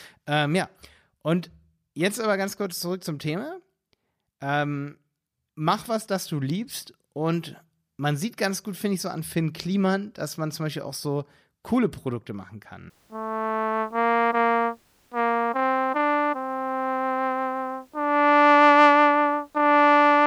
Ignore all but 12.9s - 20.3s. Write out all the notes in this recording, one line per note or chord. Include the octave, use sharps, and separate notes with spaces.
A3
A#3
A#3
A#3
C4
D4
C4
D4
D4